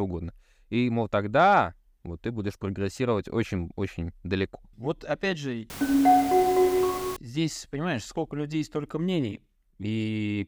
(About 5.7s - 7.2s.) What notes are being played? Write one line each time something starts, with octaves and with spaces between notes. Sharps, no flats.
C#4
F#5
F#4
F#4
C#6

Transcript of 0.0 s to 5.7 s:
угодно. И, мол, тогда вот ты будешь прогрессировать очень-очень далеко. Вот опять же,